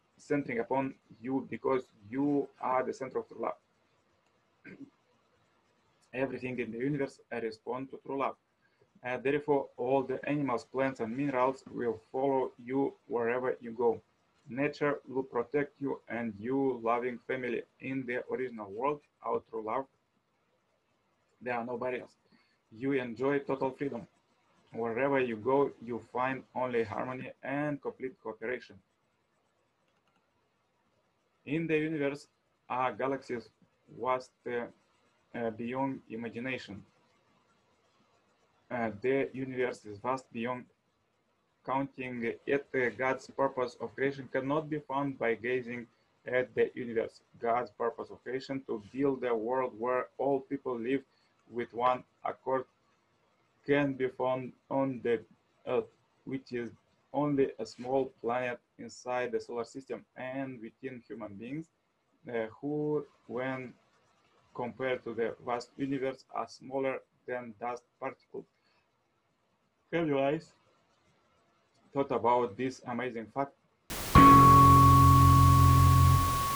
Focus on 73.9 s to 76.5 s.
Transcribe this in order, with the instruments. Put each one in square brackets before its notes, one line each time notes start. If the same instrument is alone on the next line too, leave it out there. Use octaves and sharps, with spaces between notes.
[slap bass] F1 E2 C#4 [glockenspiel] C#6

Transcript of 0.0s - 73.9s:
centering upon you because you are the center of true love. Everything in the universe responds to true love. And therefore, all the animals, plants, and minerals will follow you wherever you go. Nature will protect you and you loving family in the original world, out through love. There are no barriers. You enjoy total freedom. Wherever you go, you find only harmony and complete cooperation. In the universe are galaxies vast uh, beyond imagination. Uh, the universe is vast beyond counting, yet God's purpose of creation cannot be found by gazing at the universe. God's purpose of creation to build a world where all people live with one accord can be found on the Earth, which is only a small planet inside the solar system and within human beings, uh, who, when compared to the vast universe, are smaller than dust particles. Have you guys thought about this amazing fact?